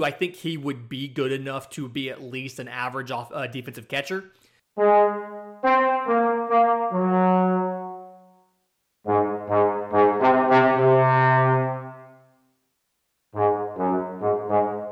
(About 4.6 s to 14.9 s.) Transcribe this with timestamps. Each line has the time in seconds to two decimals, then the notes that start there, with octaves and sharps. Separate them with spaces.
4.78 G#3
5.64 C4
6.07 A#3
6.50 A#3
6.92 F#3
9.06 G#2
9.49 G#2
9.93 G#2
10.21 C3
10.49 C3
10.78 C3
13.35 G#2
13.78 F#2
14.21 G#2
14.49 G#2